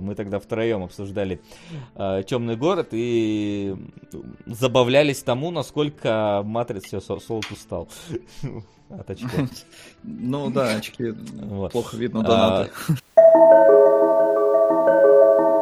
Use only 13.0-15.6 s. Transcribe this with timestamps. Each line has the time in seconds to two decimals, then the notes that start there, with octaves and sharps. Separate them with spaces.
13.17 E5
13.35 E4
13.52 C#5
13.69 G#4
13.86 E5
14.02 E4
14.20 C#5
14.36 G#4
14.54 E5
14.70 E4
14.87 C#5
15.04 G#4
15.21 E5
15.39 E4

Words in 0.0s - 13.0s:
Мы тогда втроем обсуждали «Темный город» и забавлялись тому, насколько Матрица все Солт устал от очков. Ну да, очки. Вот. Плохо видно А, донаты.